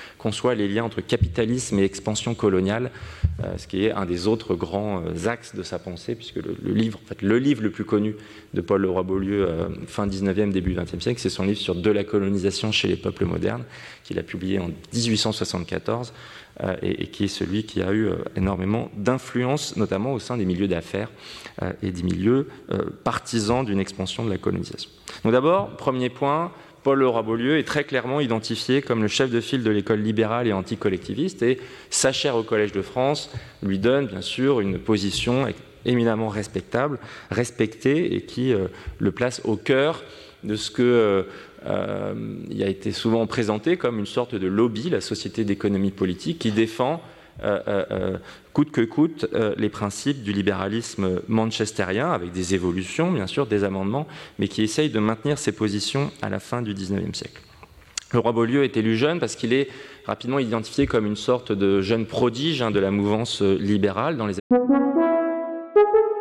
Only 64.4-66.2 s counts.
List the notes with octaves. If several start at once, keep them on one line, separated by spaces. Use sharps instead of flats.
B3
C#4
E4
G#4
A4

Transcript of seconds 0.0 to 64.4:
conçoit les liens entre capitalisme et expansion coloniale, euh, ce qui est un des autres grands euh, axes de sa pensée, puisque le, livre, le livre le plus connu de Paul Leroy-Beaulieu, euh, fin 19e, début 20e siècle, c'est son livre sur de la colonisation chez les peuples modernes, qu'il a publié en 1874, et, qui est celui qui a eu énormément d'influence, notamment au sein des milieux d'affaires et des milieux partisans d'une expansion de la colonisation. Donc d'abord, premier point, Paul Leroy-Beaulieu est très clairement identifié comme le chef de file de l'école libérale et anticollectiviste et sa chaire au Collège de France lui donne bien sûr une position éminemment respectable, respectée et qui euh, le place au cœur de ce que euh, euh, il a été souvent présenté comme une sorte de lobby, la Société d'économie politique, qui défend euh, euh, euh, coûte que coûte les principes du libéralisme manchestérien, avec des évolutions, bien sûr, des amendements, mais qui essaye de maintenir ses positions à la fin du XIXe siècle. Le roi Beaulieu est élu jeune parce qu'il est rapidement identifié comme une sorte de jeune prodige hein, de la mouvance libérale dans les